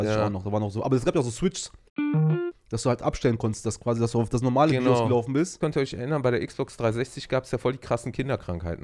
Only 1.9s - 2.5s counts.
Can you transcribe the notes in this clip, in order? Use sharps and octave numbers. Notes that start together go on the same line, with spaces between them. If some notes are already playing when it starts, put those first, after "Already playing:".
D4
D#3
F4